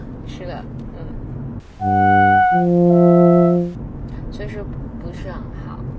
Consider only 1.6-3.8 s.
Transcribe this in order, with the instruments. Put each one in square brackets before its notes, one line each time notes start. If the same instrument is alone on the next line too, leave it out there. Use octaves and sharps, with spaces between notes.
[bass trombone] G2 [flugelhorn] F#5
[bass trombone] F3
[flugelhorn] E5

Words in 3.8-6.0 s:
确实不是很好。